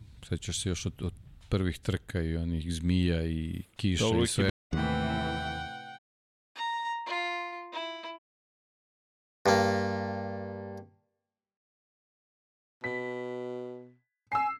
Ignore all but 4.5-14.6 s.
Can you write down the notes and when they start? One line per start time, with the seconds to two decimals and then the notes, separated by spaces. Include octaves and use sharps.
4.73 D#2 A2 C3 E3 F#5 G5
6.55 A#5
7.06 F4
7.72 E4
9.46 G2 A#3
12.84 B2 B6
14.32 G#5 E6 C7